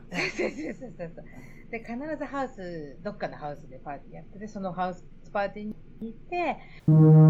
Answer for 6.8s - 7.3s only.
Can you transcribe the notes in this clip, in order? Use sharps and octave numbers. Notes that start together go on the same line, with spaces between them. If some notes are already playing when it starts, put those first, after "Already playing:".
D#3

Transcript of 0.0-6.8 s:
そうそうそうそう。で、必ずハウス、どっかのハウスでパーティーやってて、そのハウスパーティーに行って、